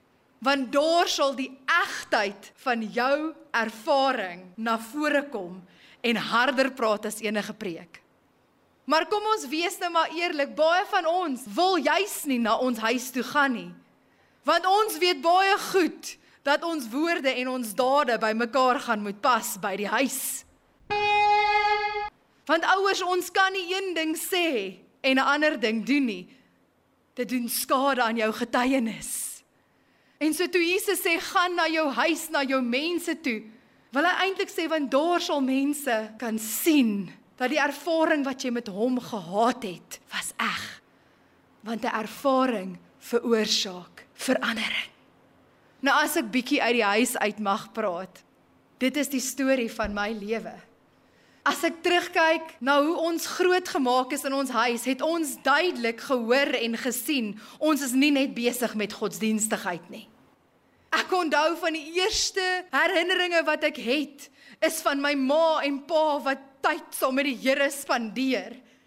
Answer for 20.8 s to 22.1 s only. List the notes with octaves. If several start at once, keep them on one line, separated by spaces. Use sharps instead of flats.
G#4